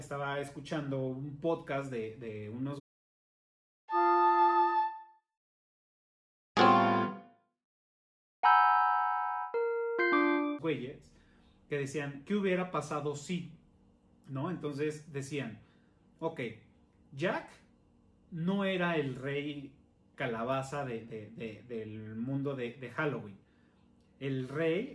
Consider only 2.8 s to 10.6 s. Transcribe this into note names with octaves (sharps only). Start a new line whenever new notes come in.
F4 A5 D#6
A2 G3 B3 C4 F4 F#4 G#4 C#5
F#5 G#5 A#5 B5 E6 G6
A#4
F4 G6 C7
D4 D6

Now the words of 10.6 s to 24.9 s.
güeyes que decían, ¿qué hubiera pasado si? ¿No? Entonces decían, ok, Jack no era el rey calabaza del mundo de Halloween el rey